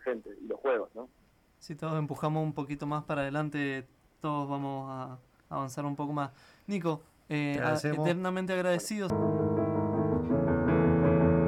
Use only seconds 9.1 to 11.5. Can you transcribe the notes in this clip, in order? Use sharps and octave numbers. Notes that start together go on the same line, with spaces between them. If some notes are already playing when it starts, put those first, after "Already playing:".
Already playing: G#2 D#3 A3 E4
D#3 A3 E4
G#2
D#3 A3 E4
G#2
D#3 A3 E4
E2
C#3 E3 A3
E2
C#3 E3 A3
E2
C#3 E3 A3
E2